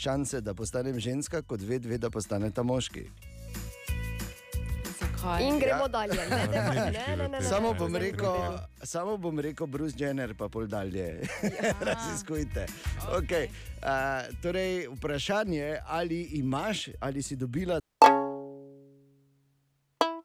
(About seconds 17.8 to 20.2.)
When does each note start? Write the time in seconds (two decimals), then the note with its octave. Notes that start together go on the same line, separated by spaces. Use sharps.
18.02 C#3 C#4 A5
20.01 E4